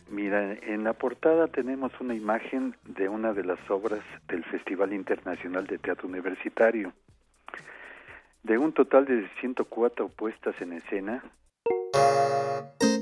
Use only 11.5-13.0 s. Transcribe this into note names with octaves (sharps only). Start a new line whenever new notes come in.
F#4 A#4
A#2 C#3
A3 C#4 A#4 C5 A#5